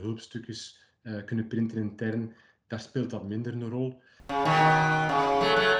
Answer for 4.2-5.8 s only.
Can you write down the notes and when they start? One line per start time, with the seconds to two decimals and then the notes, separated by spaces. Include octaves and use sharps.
4.29 C#3
4.45 B2 D#3
5.09 C#3
5.41 F#3 A3
5.56 F#3 A3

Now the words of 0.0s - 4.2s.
hulpstukjes uh, kunnen printen intern, daar speelt dat minder een rol.